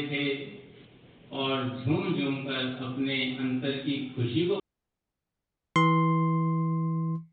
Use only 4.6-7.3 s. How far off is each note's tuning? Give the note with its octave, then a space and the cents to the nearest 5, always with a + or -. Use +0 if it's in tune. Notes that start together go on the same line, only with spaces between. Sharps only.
E3 -20 C6 +0